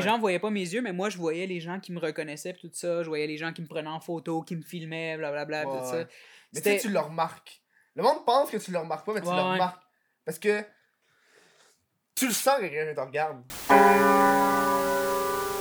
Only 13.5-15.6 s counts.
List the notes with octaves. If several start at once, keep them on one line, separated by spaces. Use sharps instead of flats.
C#3 G3 B4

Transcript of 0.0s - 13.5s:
gens voyaient pas mes yeux, mais moi, je voyais les gens qui me reconnaissaient, pis tout ça. Je voyais les gens qui me prenaient en photo, qui me filmaient, blablabla, Ouais, tout ça. Mais tu sais, tu le remarques. Le monde pense que tu le remarques pas, mais tu le remarques. Parce que tu le sens quand quelqu'un te regarde.